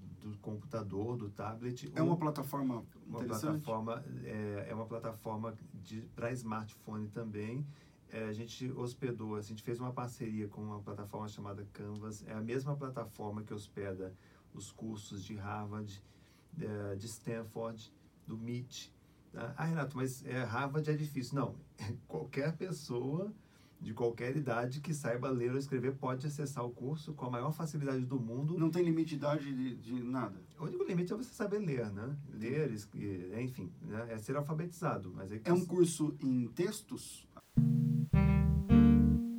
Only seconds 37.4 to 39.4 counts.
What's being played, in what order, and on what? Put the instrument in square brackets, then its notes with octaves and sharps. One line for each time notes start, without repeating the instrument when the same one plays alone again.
[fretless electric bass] C3 D#3 A#3
[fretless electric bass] D2 C3 D#3 [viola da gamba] G3
[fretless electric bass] D2 D3 G3 [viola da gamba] A#3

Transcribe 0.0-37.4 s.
do computador, do tablet. É uma plataforma uma plataforma é, é uma plataforma para smartphone também. É, a gente hospedou, a gente fez uma parceria com uma plataforma chamada Canvas. É a mesma plataforma que hospeda os cursos de Harvard, é, de Stanford, do MIT. tá? Ah, Renato, mas é, Harvard é difícil. Não, qualquer pessoa de qualquer idade que saiba ler ou escrever pode acessar o curso com a maior facilidade do mundo. Não tem limite de idade de, de nada. O único limite é você saber ler, né? Ler, enfim, né? é ser alfabetizado. Mas é, É um curso em textos?